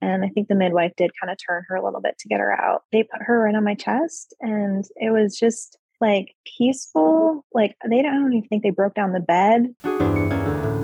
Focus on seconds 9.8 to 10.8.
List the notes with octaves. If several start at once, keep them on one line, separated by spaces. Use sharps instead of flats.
D4 F#4 G#4
E2 G2 D4 E4 C5 D5
C#7
E2 A#3 C#4 D5 G#6
D2
A2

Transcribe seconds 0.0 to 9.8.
And i think the midwife did kind of turn her a little bit to get her out. They put her right on my chest and and it was just like peaceful. Like they don't even think they broke down the bed.